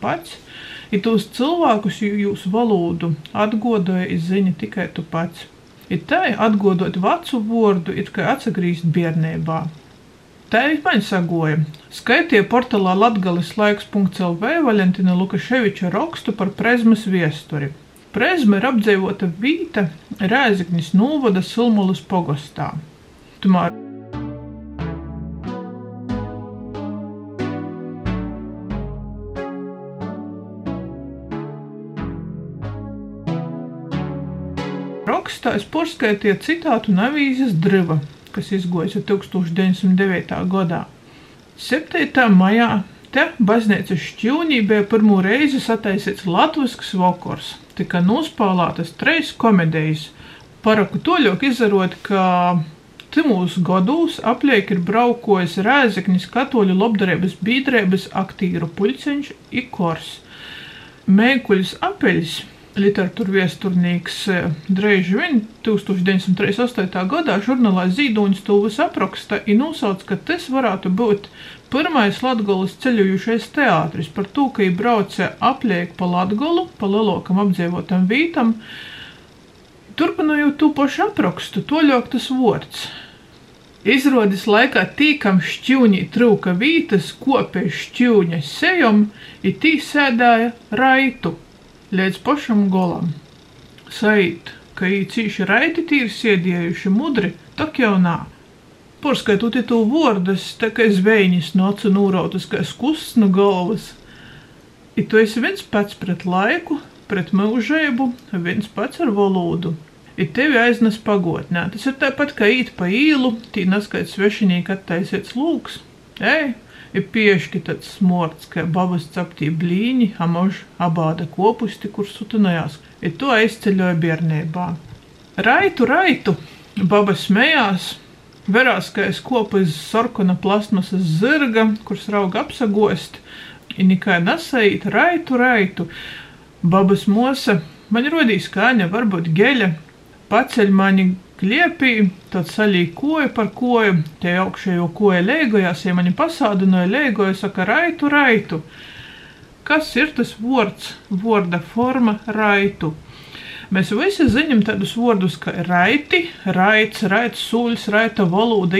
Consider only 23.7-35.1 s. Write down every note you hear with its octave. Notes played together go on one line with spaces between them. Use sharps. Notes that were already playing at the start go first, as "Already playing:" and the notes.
Already playing: A2 A3 C#4 F#4
C#2 B2 A3 D4
D2 C#3 E3 A3
A2 F#3 B3
A1 G#2 G#3 B3
G#2 G#3 D4
G#2 E3 B3 D4 F#4
A1 A2 F#3 A3 D4
G#1 F#2 C#3 G#3
C#3 F#3 C#4 G#4
G#2 F#3 A3 D4
C#2 B2 F#3 C#4 E4
D3 A3 E4 G#4
G#1 F#2 C#3 E3 G#3
G#1 G#2 G#3 C#4
C#3 E3 B3 E4
E2 D3 F#3 C#4
D3 F#3 C#4 G#4 B4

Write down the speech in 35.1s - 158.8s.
rakstā es porskaitīju citātu no avīzes Driva, kas izgojas 1909. gadā. 7. maijā te baznīcas šķīvnī bija pirmo reizi sataisīts latvisks vakars. Tika nospēlētas trejas komedijas– paraku toļok izarot, ka Timūs gados apliek ir braukojis Rēzeknis katoļu labdarības bīdrēbas aktīru puļceņš Ikors. Mēkuļs apeļs, literatūra viesturnīgs Dreiži vien 1938. gadā žurnālā Zīdoņas tūvas apraksta ir nosauc, ka tas varētu būt pirmais Latgolas ceļojušais teātris par to, ka ir brauce apliek pa Latgolu, pa lelokam apdzīvotam vītam, Turpinājot to pašu aprakstu, toļāk tas vārds. Izrādās laikā tīkam šķūņī trūka vītas, kopē šķūņa sejam, ir tī sēdāja raitu līdz pašam golam. Sait, ka ir cīši raiti tīri sēdējuši mudri, tak jau nā. Porskaitot to vārdas, tā kā zvejņas no acu nūrautas, kā skusts no galvas. I tu esi viens pats pret laiku, pret mūžību, viens pats ar valodu ir tevi aiznes pagotnē. Tas ir tāpat kā īt pa īlu, tī naskaits svešinīgi attaisiets lūks. Ej, ir pieški tāds smorts, kā babas captī blīņi, amož abāda kopusti, kur sutinājās. Ir to aizceļoja bērnībā. Raitu, raitu, baba smējās, verās, ka es kopu iz sarkana plasmasas zirga, kurš rauga apsagost, ir nekai nasait, raitu, raitu. Babas mosa, man rodīs kāņa, varbūt geļa, paceļ mani kliepī, tad salīja koju par koju, te augšējo koju lēgojās, ja mani pasādinoja lēgoja, saka raitu, raitu. Kas ir tas vārds, vārda forma raitu? Mēs visi zinām tādus vārdus kā raiti, raits, raits, sūļs, raita valoda,